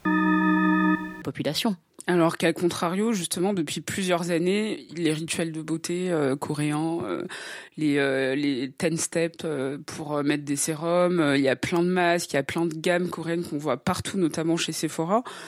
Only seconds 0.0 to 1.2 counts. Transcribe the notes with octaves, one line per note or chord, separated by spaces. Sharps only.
F#3 D#4 A#5 D#6 A6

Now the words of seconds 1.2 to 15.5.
population. Alors qu'à contrario, justement, depuis plusieurs années, les rituels de beauté euh, coréens, euh, les euh, les ten steps euh, pour euh, mettre des sérums, euh, il y a plein de masques, il y a plein de gammes coréennes qu'on voit partout, notamment chez Sephora,